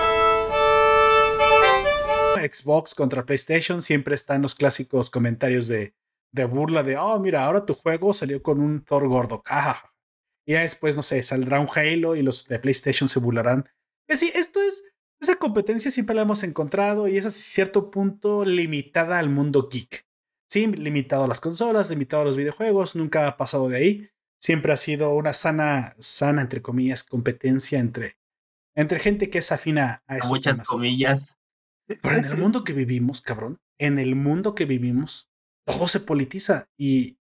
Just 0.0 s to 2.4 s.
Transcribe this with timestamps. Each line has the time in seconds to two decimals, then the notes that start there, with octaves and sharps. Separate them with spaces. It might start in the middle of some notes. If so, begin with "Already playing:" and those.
Already playing: E4 A4
0.48 A4 D5
1.39 A4 D5
1.50 A4 D5
1.62 G4 C5
1.85 D5
2.06 A4 D5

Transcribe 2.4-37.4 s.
Xbox contra PlayStation, siempre están los clásicos comentarios de, de burla de, oh, mira, ahora tu juego salió con un Thor gordo. Ah, y ya después, no sé, saldrá un Halo y los de PlayStation se burlarán. Y así, esto es, esa competencia siempre la hemos encontrado y es a cierto punto limitada al mundo geek. Sí, limitado a las consolas, limitado a los videojuegos, nunca ha pasado de ahí. Siempre ha sido una sana, sana, entre comillas, competencia entre, entre gente que es afina a esos Muchas comillas. Pero en el mundo que vivimos, cabrón, en el mundo que vivimos, todo se politiza y